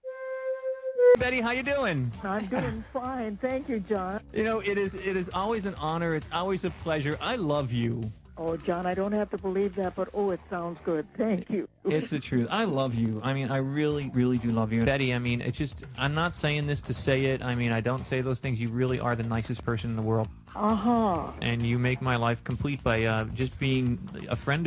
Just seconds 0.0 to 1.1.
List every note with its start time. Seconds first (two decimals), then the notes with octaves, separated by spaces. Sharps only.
0.05 C5
0.96 B4